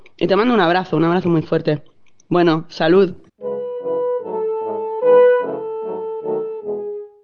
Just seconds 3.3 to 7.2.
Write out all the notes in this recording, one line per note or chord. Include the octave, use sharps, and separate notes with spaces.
F#2 C#3 G#3 B4
F#2 C#3 E3 B4
G#2 F#3 A3 A4
A2 G#3
E2 D#3 G#3 B4
F#2 C#3 E3 A3 A4
G#2 F#3 A3
D#2 D#3 F#3 A3 A4
E2 B2 G#3 G#4